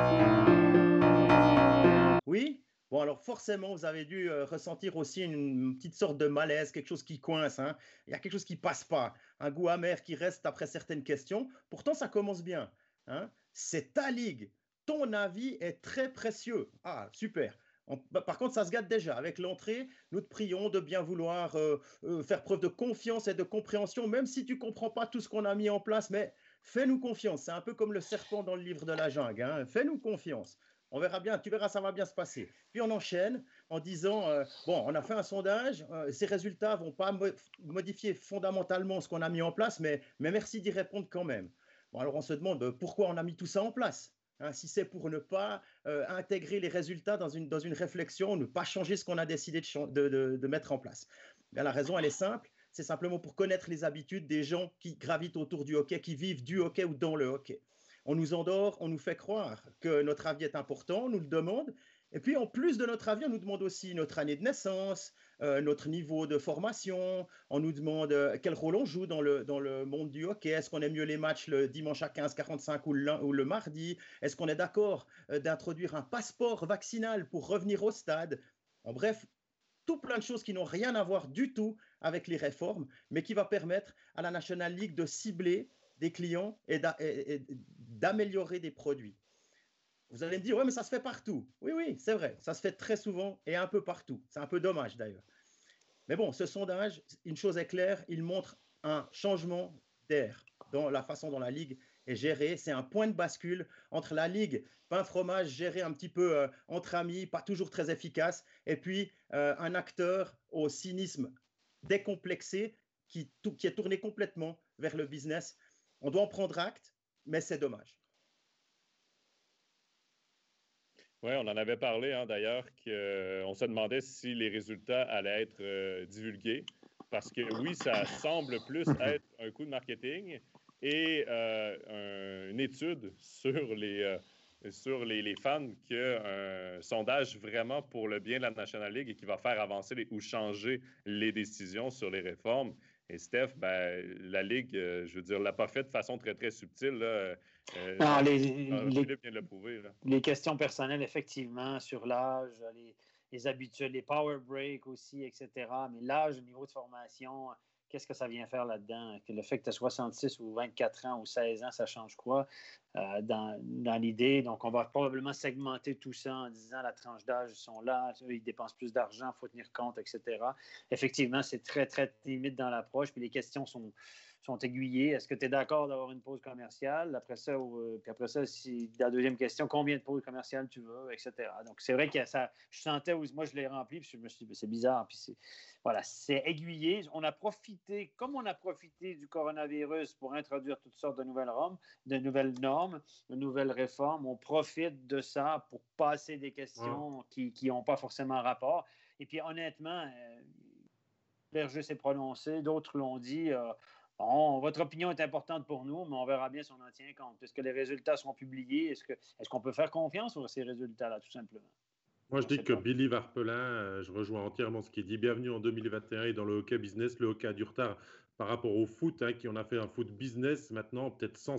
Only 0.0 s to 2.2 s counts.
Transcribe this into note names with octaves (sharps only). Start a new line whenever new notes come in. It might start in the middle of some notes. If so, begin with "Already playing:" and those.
Already playing: B1
E4
A2 D#4
F3 D4
F3
B1
B1 D4
B1 C#4
F3 C4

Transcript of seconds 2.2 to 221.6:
Oui? Bon, alors forcément, vous avez dû euh, ressentir aussi une, petite sorte de malaise, quelque chose qui coince. Hein. Il y a quelque chose qui passe pas, un goût amer qui reste après certaines questions. Pourtant, ça commence bien. Hein. C'est ta ligue. Ton avis est très précieux. Ah, super. Bah, par contre, ça se gâte déjà. Avec l'entrée, nous te prions de bien vouloir euh, euh, faire preuve de confiance et de compréhension, même si tu comprends pas tout ce qu'on a mis en place. Mais fais-nous confiance. C'est un peu comme le serpent dans le livre de la jungle. Hein. Fais-nous confiance. On verra bien, tu verras, ça va bien se passer. Puis on enchaîne en disant, euh, bon, on a fait un sondage, euh, ces résultats vont pas modifier fondamentalement ce qu'on a mis en place, mais, merci d'y répondre quand même. Bon, alors on se demande euh, pourquoi on a mis tout ça en place. Hein, si c'est pour ne pas intégrer les résultats dans une, dans une réflexion, ne pas changer ce qu'on a décidé de, de, de, mettre en place. La raison, elle est simple, c'est simplement pour connaître les habitudes des gens qui gravitent autour du hockey, qui vivent du hockey ou dans le hockey. On nous endort, on nous fait croire que notre avis est important, on nous le demande. Et puis, en plus de notre avis, on nous demande aussi notre année de naissance, euh, notre niveau de formation. On nous demande euh, quel rôle on joue dans le, dans le monde du hockey. Est-ce qu'on aime mieux les matchs le dimanche à 15h45 ou ou le mardi? Est-ce qu'on est, d'accord euh, d'introduire un passeport vaccinal pour revenir au stade? En bref, tout plein de choses qui n'ont rien à voir du tout avec les réformes, mais qui va permettre à la National League de cibler des clients et d'améliorer des produits. Vous allez me dire, oui, mais ça se fait partout. Oui, oui, c'est vrai, ça se fait très souvent et un peu partout. C'est un peu dommage d'ailleurs. Mais bon, ce sondage, une chose est claire, il montre un changement d'air dans la façon dont la Ligue est gérée. C'est un point de bascule entre la Ligue, pain fromage géré un petit peu euh, entre amis, pas toujours très efficace, et puis euh, un acteur au cynisme décomplexé qui, qui est tourné complètement vers le business on doit en prendre acte, mais c'est dommage. Oui, on en avait parlé hein, d'ailleurs, qu'on se demandait si les résultats allaient être euh, divulgués Parce que oui, ça semble plus être un coup de marketing et euh, une étude sur les, euh, sur les, fans qu'un sondage vraiment pour le bien de la National League et qui va faire avancer ou changer les décisions sur les réformes. Et Steph, ben, la Ligue, euh, je veux dire, l'a pas fait de façon très, très subtile. Là. non, les, les, les questions personnelles, effectivement, sur l'âge, les, les habitudes, les power breaks aussi, etc. Mais l'âge, le niveau de formation, qu'est-ce que ça vient faire là-dedans? Le fait que tu as 66 ou 24 ans ou 16 ans, ça change quoi euh, dans, l'idée? Donc, on va probablement segmenter tout ça en disant la tranche d'âge, ils sont là, ils dépensent plus d'argent, il faut tenir compte, etc. Effectivement, c'est très, très limite dans l'approche, puis les questions sont sont aiguillés. Est-ce que tu es d'accord d'avoir une pause commerciale? Après ça, euh, puis après ça, si, la deuxième question, combien de pauses commerciales tu veux, etc. Donc, c'est vrai que ça, je sentais, moi, je l'ai rempli, puis je me suis dit, c'est bizarre. Puis c'est, voilà, c'est aiguillé. On a profité, comme on a profité du coronavirus pour introduire toutes sortes de nouvelles normes, de nouvelles normes, de nouvelles réformes, on profite de ça pour passer des questions qui n'ont pas forcément rapport. Et puis, honnêtement, euh, Berger s'est prononcé, d'autres l'ont dit. Euh, votre opinion est importante pour nous, mais on verra bien si on en tient compte. Est-ce que les résultats seront publiés? Est-ce qu'on est qu'on peut faire confiance sur ces résultats-là, tout simplement? Moi, je dis que Billy Varpelin, euh, je rejoins entièrement ce qu'il dit. Bienvenue en 2021 et dans le hockey business. Le hockey a du retard par rapport au foot, hein, qui on a fait un foot business maintenant, peut-être sans